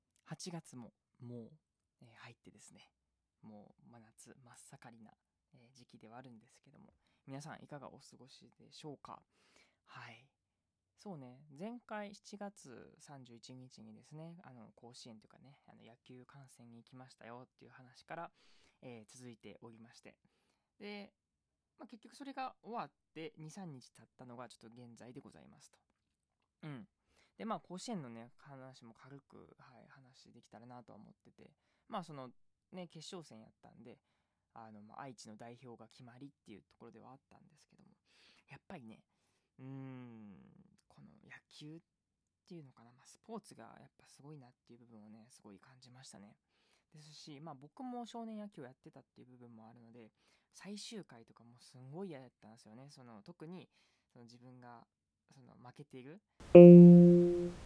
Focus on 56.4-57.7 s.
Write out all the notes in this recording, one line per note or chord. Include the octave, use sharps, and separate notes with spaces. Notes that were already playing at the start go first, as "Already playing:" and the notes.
F3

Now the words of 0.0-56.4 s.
8月ももう、えー、入ってですね、もう真夏真っ盛りな、えー、時期ではあるんですけども、皆さんいかがお過ごしでしょうか？はい。そうね、前回7月31日にですね、あの、甲子園というかね、あの野球観戦に行きましたよっていう話から、えー、続いておりまして。で、まあ、結局それが終わって2、3日経ったのがちょっと現在でございますと。うん。で、まあ、甲子園のね、話も軽く、はい、話できたらなとは思ってて、まあ、その、ね、決勝戦やったんで、あの、まあ、愛知の代表が決まりっていうところではあったんですけども、やっぱりね、うーん、この野球っていうのかな、まあ、スポーツがやっぱすごいなっていう部分をね、すごい感じましたね。ですし、まあ僕も少年野球をやってたっていう部分もあるので、最終回とかもすごい嫌だったんですよね。その特にその自分がその負けている、